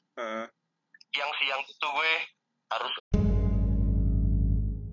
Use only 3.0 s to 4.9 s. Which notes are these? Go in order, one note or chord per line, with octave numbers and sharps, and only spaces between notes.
G#1 F#2 G#3